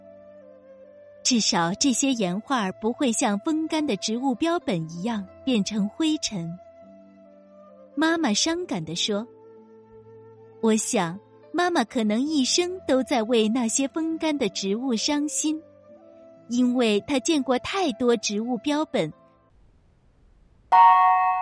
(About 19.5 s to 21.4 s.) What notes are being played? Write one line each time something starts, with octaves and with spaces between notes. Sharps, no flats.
F#5 A#5 C#6